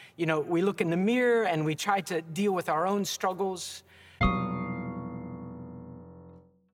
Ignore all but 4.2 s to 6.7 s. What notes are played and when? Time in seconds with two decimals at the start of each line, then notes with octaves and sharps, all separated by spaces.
4.21 F1 B2 F#3 G3 E4 F5 C#6 D#6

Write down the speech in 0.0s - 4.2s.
You know, we look in the mirror and we try to deal with our own struggles.